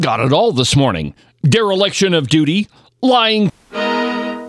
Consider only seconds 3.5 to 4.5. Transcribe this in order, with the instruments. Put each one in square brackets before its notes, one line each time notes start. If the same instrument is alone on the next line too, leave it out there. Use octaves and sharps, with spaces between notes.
[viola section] G#3 B3 E4 A#4 D#5 A#5